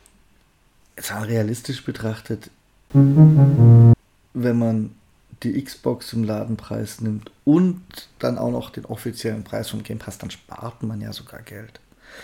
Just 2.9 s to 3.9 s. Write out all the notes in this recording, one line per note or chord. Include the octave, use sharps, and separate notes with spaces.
C#3
D#3
C#3
A#2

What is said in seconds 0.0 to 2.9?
jetzt mal realistisch betrachtet,